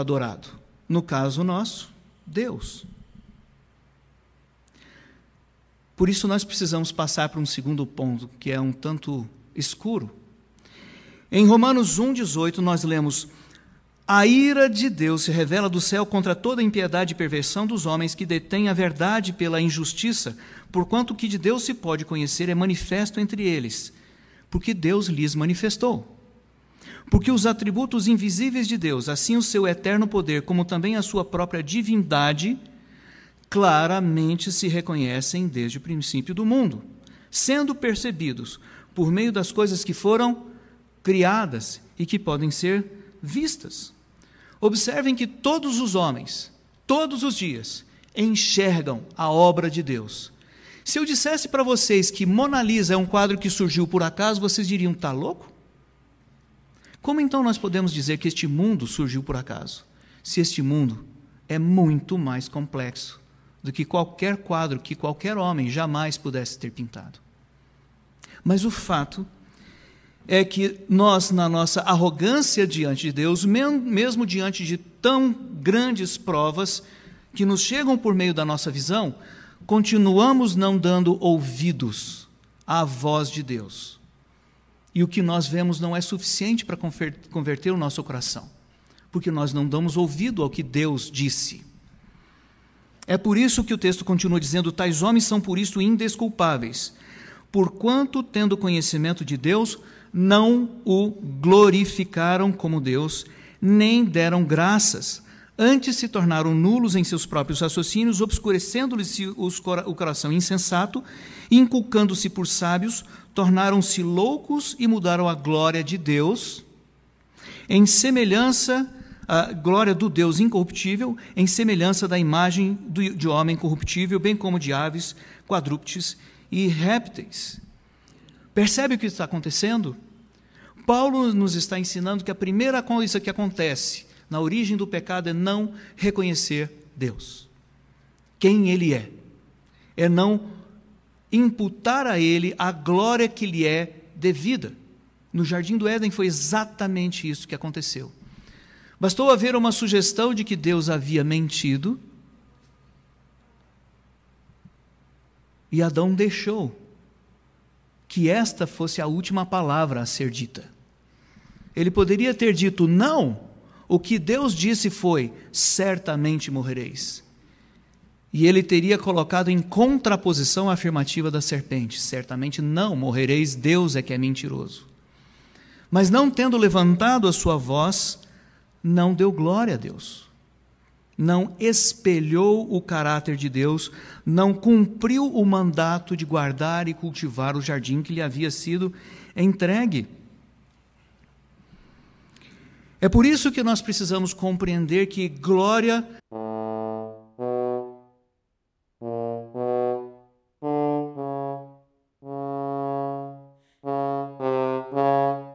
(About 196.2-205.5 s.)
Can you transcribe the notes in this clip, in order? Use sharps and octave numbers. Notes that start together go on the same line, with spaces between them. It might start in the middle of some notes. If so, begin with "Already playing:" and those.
A2
B2
A#2
B2
D3
C#3
C#3
C#3
C3
C#3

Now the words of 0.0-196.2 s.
adorado. No caso nosso, Deus. Por isso nós precisamos passar para um segundo ponto, que é um tanto escuro em Romanos 1,18, nós lemos: A ira de Deus se revela do céu contra toda impiedade e perversão dos homens que detêm a verdade pela injustiça, porquanto o que de Deus se pode conhecer é manifesto entre eles, porque Deus lhes manifestou. Porque os atributos invisíveis de Deus, assim o seu eterno poder, como também a sua própria divindade, claramente se reconhecem desde o princípio do mundo, sendo percebidos por meio das coisas que foram criadas e que podem ser vistas. Observem que todos os homens, todos os dias, enxergam a obra de Deus. Se eu dissesse para vocês que Mona Lisa é um quadro que surgiu por acaso, vocês diriam: está louco? Como então nós podemos dizer que este mundo surgiu por acaso? Se este mundo é muito mais complexo do que qualquer quadro que qualquer homem jamais pudesse ter pintado. Mas o fato é que nós, na nossa arrogância diante de Deus, mesmo diante de tão grandes provas que nos chegam por meio da nossa visão, continuamos não dando ouvidos à voz de Deus. E o que nós vemos não é suficiente para converter o nosso coração, porque nós não damos ouvido ao que Deus disse. É por isso que o texto continua dizendo: tais homens são por isso indesculpáveis, porquanto, tendo conhecimento de Deus, não o glorificaram como Deus, nem deram graças, antes se tornaram nulos em seus próprios raciocínios, obscurecendo-lhes o coração insensato, inculcando-se por sábios, tornaram-se loucos e mudaram a glória de Deus, em semelhança a glória do Deus incorruptível, em semelhança da imagem de homem corruptível, bem como de aves, quadrúpedes e répteis. Percebe o que está acontecendo? Paulo nos está ensinando que a primeira coisa que acontece na origem do pecado é não reconhecer Deus. Quem Ele é. É não imputar a Ele a glória que lhe é devida. No jardim do Éden foi exatamente isso que aconteceu. Bastou haver uma sugestão de que Deus havia mentido, e Adão deixou que esta fosse a última palavra a ser dita. Ele poderia ter dito não, o que Deus disse foi: certamente morrereis. E ele teria colocado em contraposição a afirmativa da serpente: certamente não morrereis, Deus é que é mentiroso. Mas não tendo levantado a sua voz, não deu glória a Deus. Não espelhou o caráter de Deus, não cumpriu o mandato de guardar e cultivar o jardim que lhe havia sido entregue. É por isso que nós precisamos compreender que glória